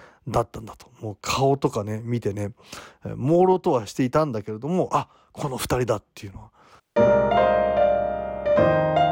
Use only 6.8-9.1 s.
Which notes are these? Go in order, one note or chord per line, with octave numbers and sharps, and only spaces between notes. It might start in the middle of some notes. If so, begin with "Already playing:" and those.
C2 A#2 G#3 A#4 D5
F5
C5 D#5
D5 F5
D5
F2 D#3 A#3 C5 D#5
F5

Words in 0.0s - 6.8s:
だったんだと。もう顔とかね、見てね、朦朧とはしていたんだけれども、あ、この二人だっていうのは。